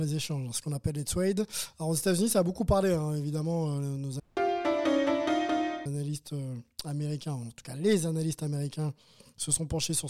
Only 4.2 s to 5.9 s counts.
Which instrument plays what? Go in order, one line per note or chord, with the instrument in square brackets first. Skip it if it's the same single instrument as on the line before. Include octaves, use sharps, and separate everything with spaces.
[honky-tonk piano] F4 G4
D4 E4
C#4 D#4
D4 E4
D#4 F4
D#4 F4